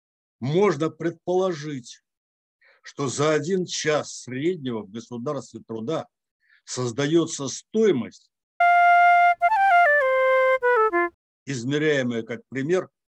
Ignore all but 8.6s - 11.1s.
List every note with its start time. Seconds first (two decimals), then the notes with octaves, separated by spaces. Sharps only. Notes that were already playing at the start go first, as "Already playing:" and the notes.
Already playing: F5
9.41 F5
9.50 A5
9.56 G5
9.71 F5
9.86 D5
10.01 C5
10.62 B4
10.77 A4
10.92 F4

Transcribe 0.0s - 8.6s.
можно предположить, что за один час среднего в государстве труда создается стоимость,